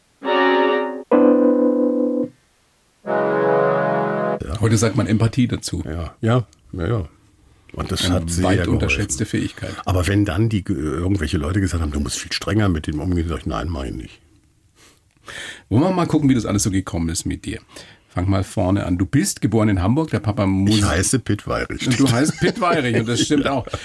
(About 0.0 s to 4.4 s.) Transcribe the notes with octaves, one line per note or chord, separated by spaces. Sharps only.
C4 C#4 F#4 G#4 D5 A#5
B3 D4 E4 B4 C5
C#3 E3 F#3 G#3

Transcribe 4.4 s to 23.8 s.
Ja. Heute sagt man Empathie dazu. Ja, ja, ja, ja. Und das Eine hat sehr weit geholfen. unterschätzte Fähigkeit. Aber wenn dann die irgendwelche Leute gesagt haben, du musst viel strenger mit dem umgehen, sag ich, nein, mach ich nicht. Wollen wir mal gucken, wie das alles so gekommen ist mit dir. Fang mal vorne an. Du bist geboren in Hamburg, der Papa Musik. Ich heiße Pitt Weirich. Und du heißt Pitt Weirich und das stimmt auch.